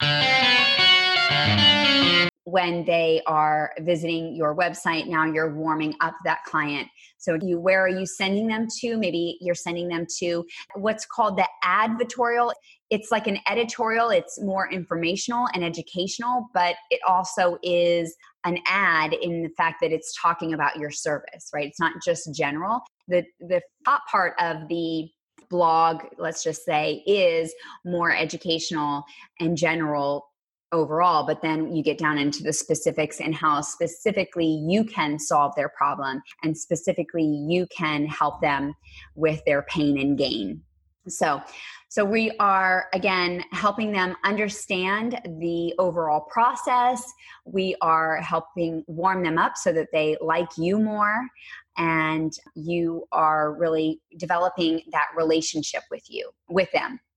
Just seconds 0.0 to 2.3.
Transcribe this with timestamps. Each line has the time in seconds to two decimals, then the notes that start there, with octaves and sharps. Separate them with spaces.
0.02 D3
0.21 C4
0.42 B3
0.58 C#5
0.79 F#4
1.16 F5
1.31 D3
1.45 G#2
1.58 D4
1.83 C#4
2.02 F3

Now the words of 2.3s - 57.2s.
when they are visiting your website now you're warming up that client. So you where are you sending them to? Maybe you're sending them to what's called the advertorial. It's like an editorial. It's more informational and educational but it also is an ad in the fact that it's talking about your service right? It's not just general. The the top part of the blog let's just say is more educational and general overall, but then you get down into the specifics and how specifically you can solve their problem and specifically you can help them with their pain and gain. So, so we are again helping them understand the overall process. We are helping warm them up so that they like you more and you are really developing that relationship with you with them